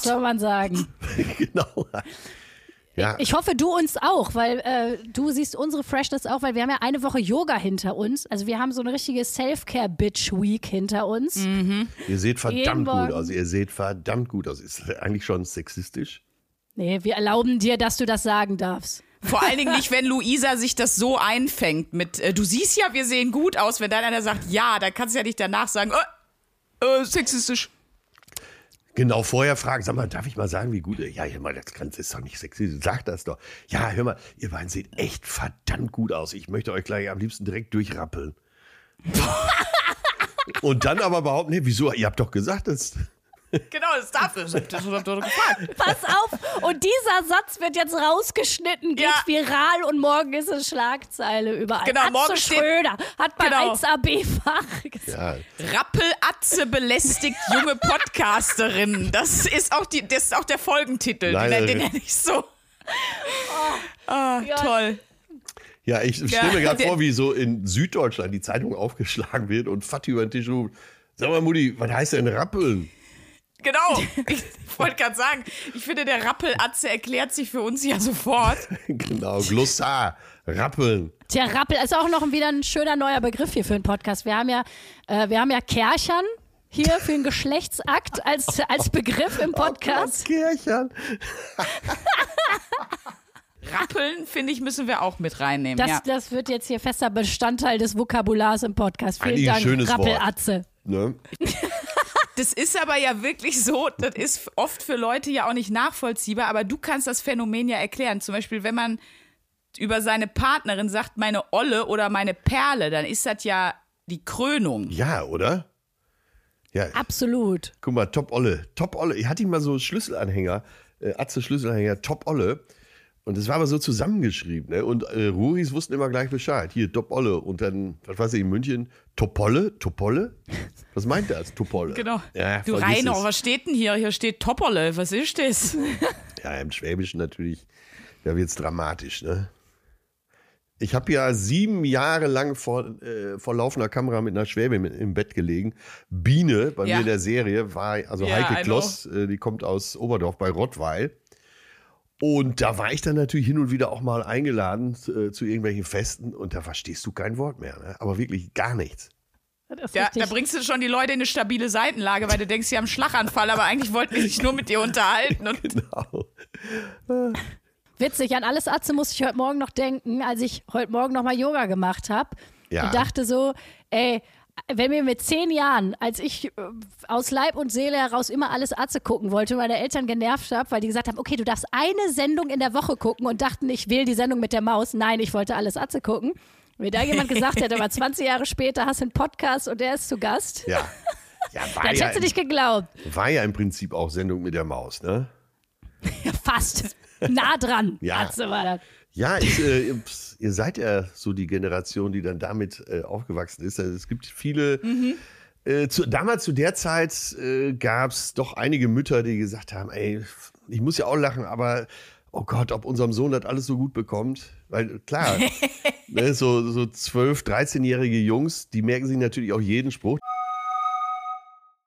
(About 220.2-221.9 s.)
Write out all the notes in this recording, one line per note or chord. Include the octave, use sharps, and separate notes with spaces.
F#5 D#6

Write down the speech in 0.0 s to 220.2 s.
soll man sagen? genau. Ja, Ich hoffe, du uns auch, weil äh, du siehst unsere Freshness auch, weil wir haben ja eine Woche Yoga hinter uns. Also wir haben so eine richtige Self-Care-Bitch-Week hinter uns. ihr seht jeden verdammt gut Morgen. aus. Ihr seht verdammt gut aus. Ist eigentlich schon sexistisch. Nee, wir erlauben dir, dass du das sagen darfst. Vor allen Dingen nicht, wenn Luisa sich das so einfängt mit, äh, du siehst ja, wir sehen gut aus. Wenn dann einer sagt, ja, dann kannst du ja nicht danach sagen, äh, äh, sexistisch. Genau, vorher fragen, sag mal, darf ich mal sagen, wie gut? Ja, hör mal, das Ganze ist doch nicht sexy. Sag das doch. Ja, hör mal, ihr beiden seht echt verdammt gut aus. Ich möchte euch gleich am liebsten direkt durchrappeln. Und dann aber behaupten, nee, wieso? Ihr habt doch gesagt, das. Genau, das darf das habt ihr doch gefragt. Pass auf! Und dieser Satz wird jetzt rausgeschnitten, geht Ja. viral und morgen ist es Schlagzeile überall. Genau, Atze morgen Schröder hat bei Genau. 1AB-Fach gesagt. Ja, Rappelatze belästigt junge Podcasterin. Das ist auch die, das ist auch der Folgentitel. Leider. Den, den nenne ich so. Ah, toll. ja ich stelle Ja, mir gerade vor, wie so in Süddeutschland die Zeitung aufgeschlagen wird und Fatih über den Tisch ruft. Sag mal, Mutti, was heißt denn rappeln? Genau. Ich wollte gerade sagen, ich finde, der Rappelatze erklärt sich für uns ja sofort. genau, Glossar, Rappeln. Tja, Rappel ist auch noch wieder ein schöner neuer Begriff hier für einen Podcast. Wir haben ja, äh, wir haben ja Kerchern hier für einen Geschlechtsakt als, als Begriff im Podcast. Kirchern. Rappeln, finde ich, müssen wir auch mit reinnehmen. Das, ja. das wird jetzt hier fester Bestandteil des Vokabulars im Podcast. Vielen Eigentlich Dank, schönes Wort. Rappelatze. Ne? Das ist aber ja wirklich so, das ist oft für Leute ja auch nicht nachvollziehbar, aber du kannst das Phänomen ja erklären. Zum Beispiel, wenn man über seine Partnerin sagt, meine Olle oder meine Perle, dann ist das ja die Krönung. Ja, oder? Ja, Absolut. guck mal, Top Olle. Top Olle. Ich hatte mal so Schlüsselanhänger, äh, Atze Schlüsselanhänger, Top Olle. Und das war aber so zusammengeschrieben. Ne? Und äh, Ruris wussten immer gleich Bescheid. Hier, Top Olle. Und dann, was weiß ich, in München, Topolle? Topolle? Was meint das? Topolle. Genau. Ja, du Reino, es. was steht denn hier? Hier steht Topperle. Was ist das? Ja, im Schwäbischen natürlich, da wird's dramatisch, ne? Ich habe ja sieben Jahre lang vor, äh, vor laufender Kamera mit einer Schwäbin im Bett gelegen. Biene, bei Ja. mir in der Serie, war, also Ja, Heike. Kloss, äh, die kommt aus Oberdorf bei Rottweil. Und da war ich dann natürlich hin und wieder auch mal eingeladen äh, zu irgendwelchen Festen und da verstehst du kein Wort mehr, ne? aber wirklich gar nichts. Ja, da bringst du schon die Leute in eine stabile Seitenlage, weil du denkst, sie haben einen Schlaganfall, aber eigentlich wollten die sich nur mit dir unterhalten. Und Genau. Witzig, an alles Atze musste ich heute Morgen noch denken, als ich heute Morgen noch mal Yoga gemacht habe. Ja. Und dachte so, ey, wenn mir mit zehn Jahren, als ich äh, aus Leib und Seele heraus immer alles Atze gucken wollte, meine Eltern genervt habe, weil die gesagt haben, okay, du darfst eine Sendung in der Woche gucken und dachten, ich wähle die Sendung mit der Maus. Nein, ich wollte alles Atze gucken. Wenn da jemand gesagt hätte, aber 20 Jahre später hast du einen Podcast und der ist zu Gast, Ja. Ja, war, dann ja, hättest du nicht geglaubt. war ja im Prinzip auch Sendung mit der Maus, ne? Fast. Nah dran. Ja. Atze war das. Ja, ist, äh, ihr- seid ja so die Generation, die dann damit äh, aufgewachsen ist. Also es gibt viele. Äh, zu, damals zu der Zeit äh, gab es doch einige Mütter, die gesagt haben: Ey, ich muss ja auch lachen, aber oh Gott, ob unserem Sohn das alles so gut bekommt. Weil klar, ne, so, so 12-, 13-jährige Jungs, die merken sich natürlich auch jeden Spruch.